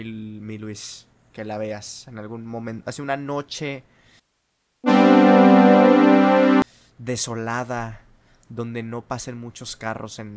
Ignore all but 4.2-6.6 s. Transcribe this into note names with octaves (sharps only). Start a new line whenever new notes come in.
G3 B3 C4 D4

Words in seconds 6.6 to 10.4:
desolada donde no pasen muchos carros en